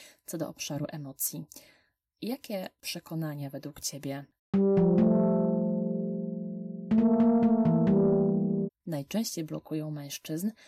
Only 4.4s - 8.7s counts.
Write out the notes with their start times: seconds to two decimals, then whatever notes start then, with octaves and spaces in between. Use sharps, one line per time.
4.54 G3
4.77 F3
4.98 A3
6.91 A3
6.98 A#3
7.20 A#3
7.43 A3
7.65 E3
7.87 G3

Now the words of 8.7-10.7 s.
najczęściej blokują mężczyzn